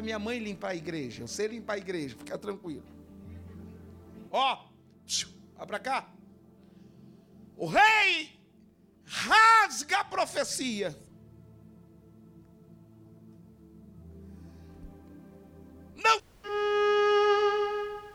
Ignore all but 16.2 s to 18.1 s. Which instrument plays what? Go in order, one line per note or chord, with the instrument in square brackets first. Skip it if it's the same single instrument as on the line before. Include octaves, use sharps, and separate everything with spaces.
[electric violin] G#4